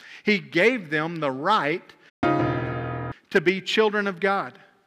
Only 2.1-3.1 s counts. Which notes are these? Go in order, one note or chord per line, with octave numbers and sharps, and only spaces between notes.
C#3 D#4 F4
E1